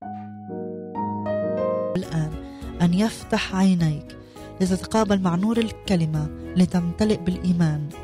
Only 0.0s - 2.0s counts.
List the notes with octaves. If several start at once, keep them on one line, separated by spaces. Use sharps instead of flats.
G#2 F#5
F#3 A#3 D#4
G#2 A#5
D#5
F#3 A#3 D#4
C5